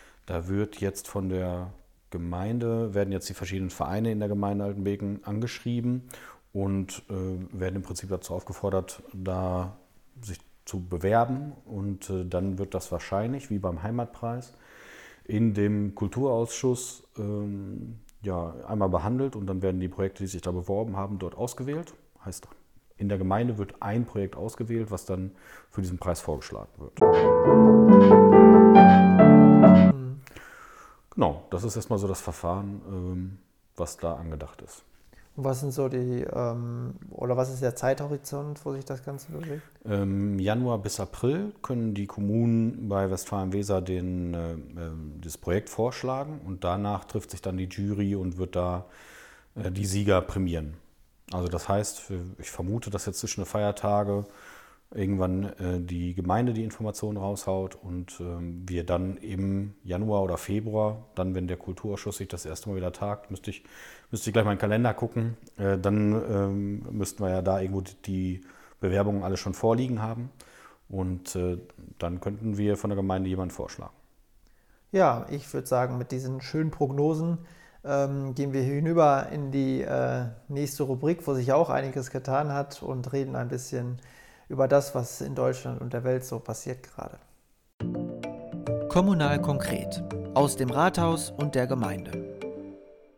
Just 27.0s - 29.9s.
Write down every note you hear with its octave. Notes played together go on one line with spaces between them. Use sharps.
E2 A4
B4
C#3 E3 A3 B4
A4
G2 B4
A4
E3 A3 G4
A4
F#2 G5
D3 A3 E5
F#2 E5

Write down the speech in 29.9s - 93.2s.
Mhm. Genau, das ist erstmal so das Verfahren, ähm, was da angedacht ist. Was sind so die, ähm, oder was ist der Zeithorizont, wo sich das Ganze bewegt? Ähm, Januar bis April können die Kommunen bei Westfalen-Weser äh, äh, das Projekt vorschlagen und danach trifft sich dann die Jury und wird da äh, die Sieger prämieren. Also das heißt, ich vermute, dass jetzt zwischen den Feiertage irgendwann äh, die Gemeinde die Informationen raushaut und ähm, wir dann im Januar oder Februar, dann wenn der Kulturausschuss sich das erste Mal wieder tagt, müsste ich, müsste ich gleich mal in den Kalender gucken, äh, dann ähm, müssten wir ja da irgendwo die Bewerbungen alle schon vorliegen haben und äh, dann könnten wir von der Gemeinde jemanden vorschlagen. Ja, ich würde sagen, mit diesen schönen Prognosen ähm, gehen wir hinüber in die nächste Rubrik, wo sich auch einiges getan hat und reden ein bisschen über das, was in Deutschland und der Welt so passiert gerade. Kommunal konkret aus dem Rathaus und der Gemeinde.